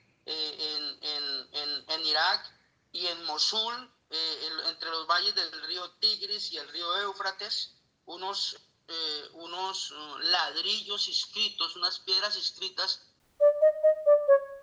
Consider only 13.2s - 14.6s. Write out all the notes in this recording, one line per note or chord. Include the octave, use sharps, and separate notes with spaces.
D5
D#5
D#5
D5
C#5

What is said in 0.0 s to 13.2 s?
eh, en, en, Irak y en Mosul, eh, entre los valles del río Tigris y el río Éufrates, unos, unos uh, ladrillos inscritos, unas piedras inscritas,